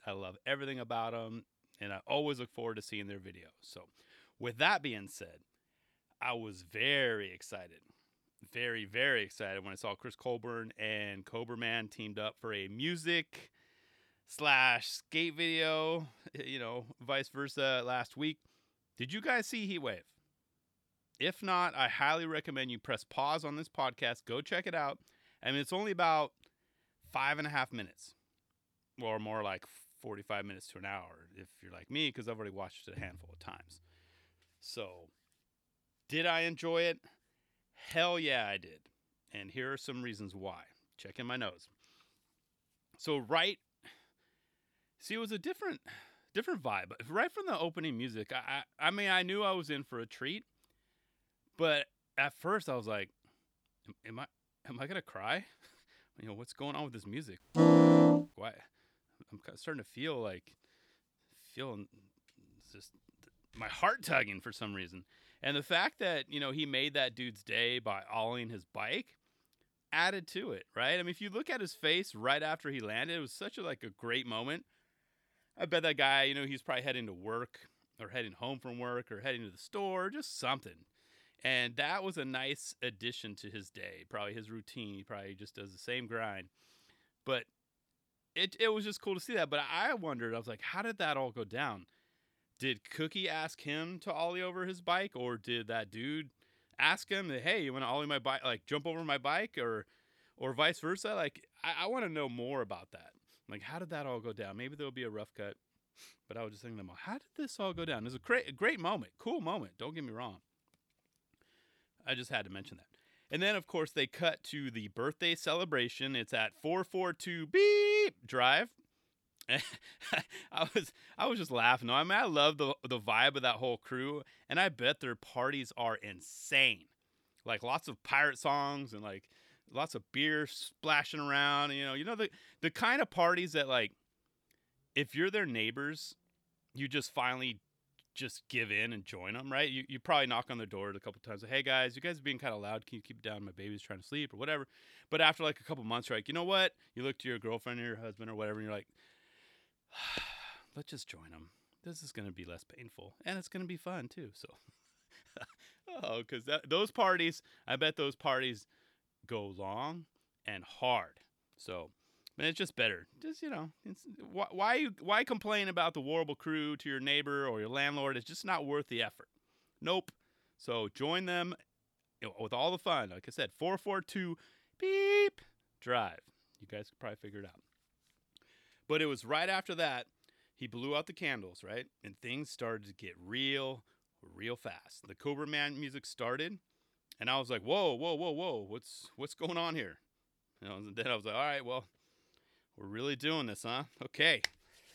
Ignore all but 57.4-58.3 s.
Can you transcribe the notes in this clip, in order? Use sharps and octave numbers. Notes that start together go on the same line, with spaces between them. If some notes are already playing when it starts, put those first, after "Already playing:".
E3 A#3 C4 D4